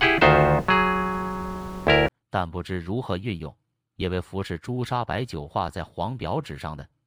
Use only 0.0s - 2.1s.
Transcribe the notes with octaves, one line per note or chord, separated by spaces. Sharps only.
E4 G4 G#4 F#5
D2 D#3 F4 F#4 C5 E5
F#3 G#4
D2 E4 A#4